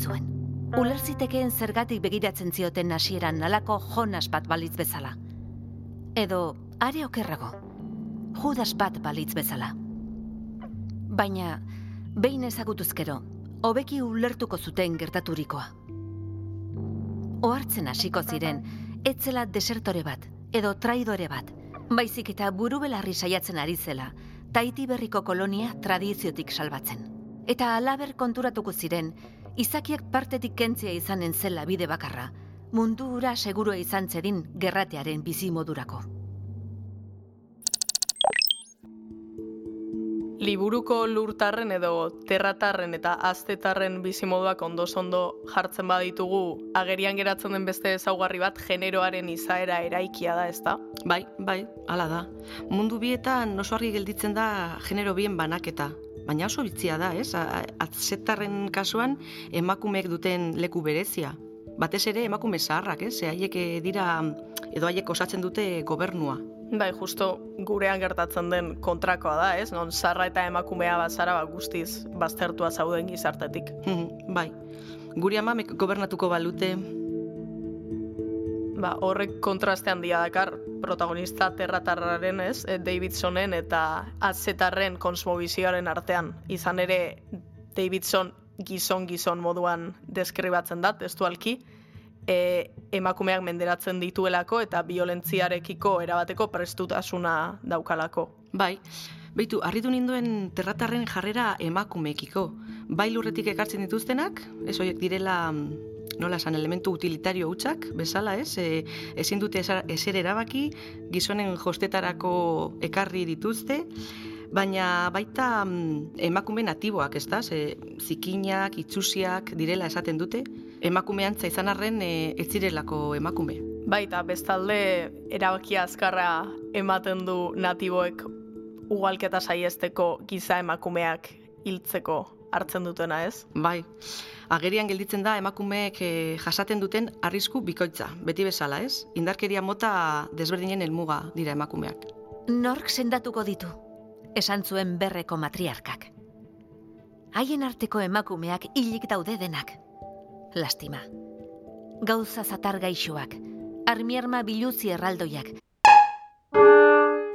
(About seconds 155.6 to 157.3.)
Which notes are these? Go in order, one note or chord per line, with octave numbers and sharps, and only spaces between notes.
G#5
D4 G#4